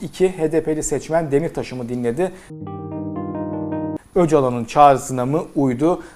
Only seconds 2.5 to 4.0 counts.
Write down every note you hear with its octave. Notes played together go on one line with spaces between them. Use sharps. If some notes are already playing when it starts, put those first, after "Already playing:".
Already playing: D#3
G2
G4
D#3
D#4
G2
G2 F4
G2 D#4
D#3 D4
D#3 D#4